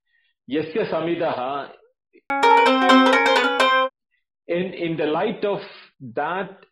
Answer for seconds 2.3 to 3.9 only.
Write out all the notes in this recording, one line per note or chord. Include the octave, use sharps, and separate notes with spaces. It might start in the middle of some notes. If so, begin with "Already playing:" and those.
Already playing: C#4
A#4
A4
B4
C4 C5
F#4
C4 C5
B4
C#4 A#4
C5
B3 B4
C#4
C4 C5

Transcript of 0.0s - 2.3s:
Yasya Samidaha,